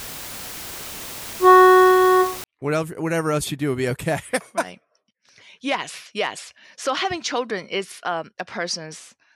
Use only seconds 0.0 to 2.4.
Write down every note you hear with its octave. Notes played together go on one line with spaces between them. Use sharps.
F#4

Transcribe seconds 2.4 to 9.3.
whatever, whatever else you do will be okay. right. Yes, yes. So having children is um, a person's